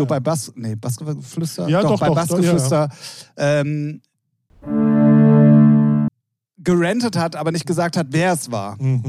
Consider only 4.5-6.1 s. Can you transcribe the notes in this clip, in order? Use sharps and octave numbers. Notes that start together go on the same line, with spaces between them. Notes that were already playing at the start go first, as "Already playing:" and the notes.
D3 A3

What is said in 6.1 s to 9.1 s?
gerantet hat, aber nicht gesagt hat, wer es war, Mhm.